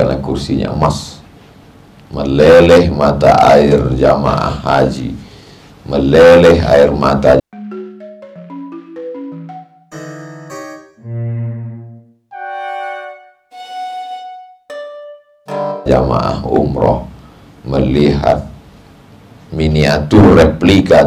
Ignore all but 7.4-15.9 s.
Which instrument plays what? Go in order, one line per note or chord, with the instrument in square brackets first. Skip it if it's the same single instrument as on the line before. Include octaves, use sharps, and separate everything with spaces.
[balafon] G#3
F#4
D#5
C#5
F3
C#4
E4
B4
C#4
E3
F#5
[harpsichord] D3 E3 D#4
D#4 G4 C#5
[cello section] A#2
[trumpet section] F#4 D5 F#5 [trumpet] G5
[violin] F#5
[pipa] D5
[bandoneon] D3 G3 [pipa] D#3 G#3 A#3